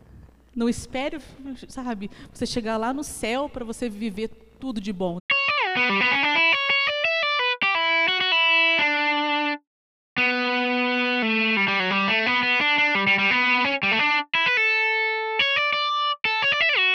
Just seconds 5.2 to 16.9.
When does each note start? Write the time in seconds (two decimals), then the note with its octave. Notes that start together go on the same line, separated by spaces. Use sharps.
5.31 C#5
5.48 D5
5.65 F#4
5.77 B3
5.89 G3
6.01 B3
6.11 C#4
6.23 D4
6.35 E4
6.53 C#5
6.70 C#5
6.87 D5
7.05 E5
7.23 D5
7.39 B4
7.63 G4
7.75 E4
8.08 F#4
8.21 F#4
8.32 E4
8.79 D4
10.18 B3
11.22 A3
11.57 G3
11.68 G3
11.80 F#3
11.91 G3
12.08 A3
12.26 B3
12.43 B3
12.61 D4
12.78 D4
12.95 G3
13.07 G3
13.19 G3
13.31 B3
13.64 C#4
13.83 G3
13.92 A3
13.99 D4
14.35 E4
14.46 B4
14.57 A4
15.39 C#5
15.56 D5
15.73 D5
16.25 A4
16.42 C#5
16.52 D5
16.61 E5
16.69 D5
16.77 F#4